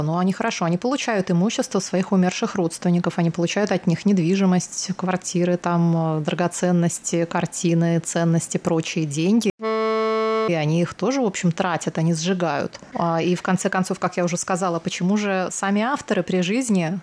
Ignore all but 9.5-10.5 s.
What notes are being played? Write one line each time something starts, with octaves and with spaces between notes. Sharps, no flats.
A3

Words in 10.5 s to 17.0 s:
Они их тоже, в общем, тратят, они сжигают. А, и в конце концов, как я уже сказала, почему же сами авторы при жизни